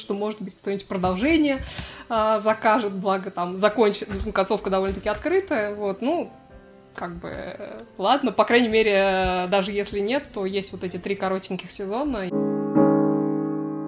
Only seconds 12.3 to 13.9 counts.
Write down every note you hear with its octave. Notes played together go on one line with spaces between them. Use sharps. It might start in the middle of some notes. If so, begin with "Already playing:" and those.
Already playing: D#3 G#3 C#4
D#3 G#3 C#4